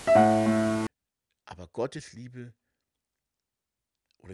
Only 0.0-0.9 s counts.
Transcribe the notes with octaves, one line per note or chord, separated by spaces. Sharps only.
E5
A2 F#5
A3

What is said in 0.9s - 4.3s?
Aber Gottes Liebe oder